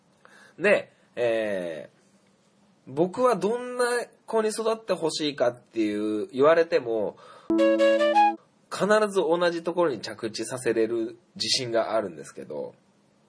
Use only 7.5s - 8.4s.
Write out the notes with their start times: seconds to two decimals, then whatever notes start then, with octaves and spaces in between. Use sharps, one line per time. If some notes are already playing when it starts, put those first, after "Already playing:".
Already playing: A3 E4
7.59 C#5
7.79 C#5
7.99 D5
8.15 G#5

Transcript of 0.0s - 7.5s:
で、えー、僕はどんな子に育ってほしいかっていう言われても、